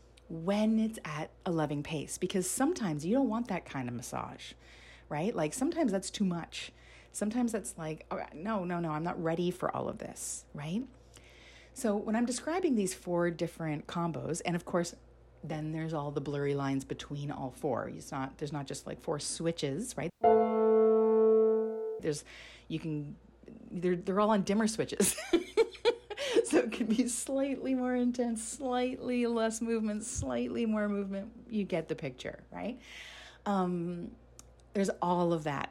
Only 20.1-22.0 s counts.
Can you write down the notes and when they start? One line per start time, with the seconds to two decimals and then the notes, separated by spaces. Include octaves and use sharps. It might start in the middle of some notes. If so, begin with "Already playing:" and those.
20.24 A3 A4 B4 F5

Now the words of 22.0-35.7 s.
There's you can they're they're all on dimmer switches. so it can be slightly more intense, slightly less movement, slightly more movement. You get the picture, right? Um, there's all of that.